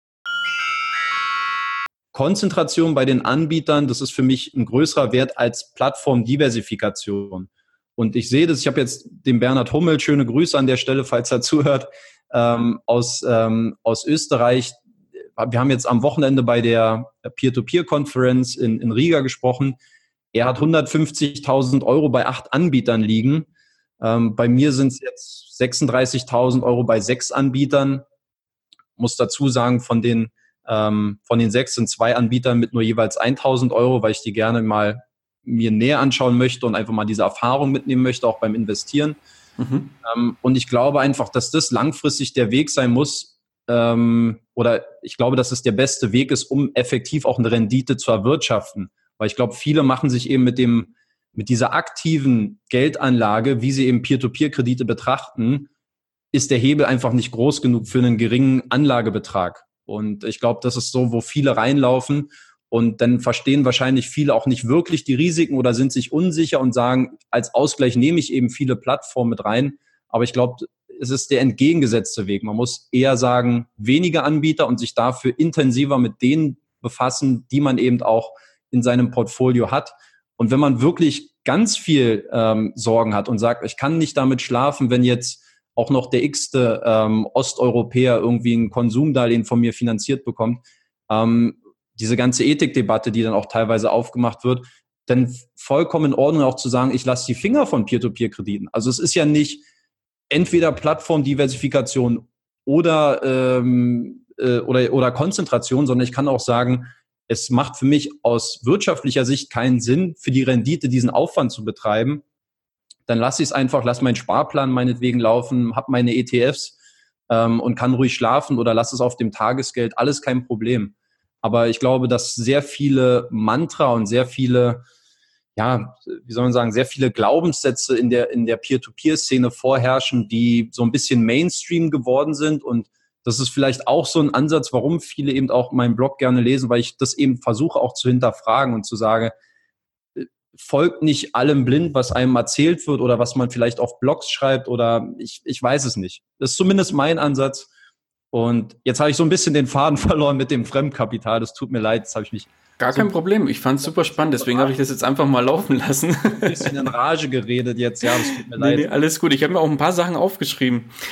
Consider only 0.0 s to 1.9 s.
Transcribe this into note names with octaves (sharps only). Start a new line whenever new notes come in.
F6 F#7
C7 D7 E7 F7
E6 G6 C#7 D7 E7 F7
E6 G6 G#6 A#6 B6 C#7
C#6 F6 D7